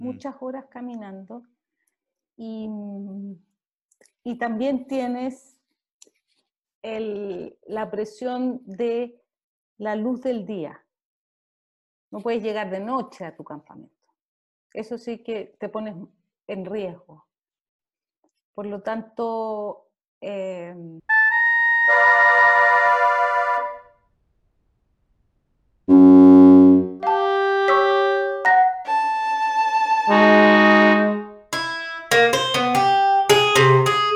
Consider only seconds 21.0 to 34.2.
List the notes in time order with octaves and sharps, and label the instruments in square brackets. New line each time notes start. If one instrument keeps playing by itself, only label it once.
[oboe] A5
A#5
[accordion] B4 D5 F5
[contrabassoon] F#2
[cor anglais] G4 [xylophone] F5 A5
[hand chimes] C#5 [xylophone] C#6 E6 B6
[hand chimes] F#5 [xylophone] A#5 A#6
[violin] A5
[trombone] G#3 [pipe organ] D#4 F#4
[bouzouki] E4
A#3
C5
B3
G4
G#4
C3
G#4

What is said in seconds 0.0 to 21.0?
muchas horas caminando, y, y también tienes el, la presión de la luz del día. No puedes llegar de noche a tu campamento. Eso sí que te pones en riesgo. Por lo tanto, eh,